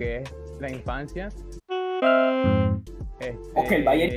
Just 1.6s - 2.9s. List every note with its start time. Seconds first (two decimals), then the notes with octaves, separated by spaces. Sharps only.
1.70 F#4
2.02 C4 D#5 E5 F6
2.44 F2 G#2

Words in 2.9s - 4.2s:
Este, Ok, el Bayern.